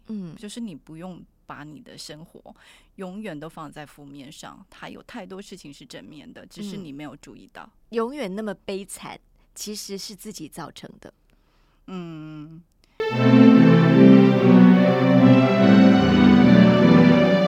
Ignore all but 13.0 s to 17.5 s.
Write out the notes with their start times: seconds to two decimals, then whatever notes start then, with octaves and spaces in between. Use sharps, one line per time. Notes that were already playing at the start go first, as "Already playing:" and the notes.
Already playing: A4
13.09 B2 A3 C4
13.50 C3 E3 A3 C4 A4
13.91 C3 G3 C4 G4
14.32 B2 F#3 B3 F#4
14.73 C3 F#3 C4 D5
15.14 B2 G3 C4 E5
15.55 A2 G3 C4 F#5
15.96 E2 D3 G3 B3
16.37 B2 F#3 A3 D5
16.78 F#2 E3 G3 B3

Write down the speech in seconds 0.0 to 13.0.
嗯，就是你不用把你的生活永远都放在负面上，它有太多事情是正面的，只是你没有注意到。永远那么悲惨，其实是自己造成的。嗯，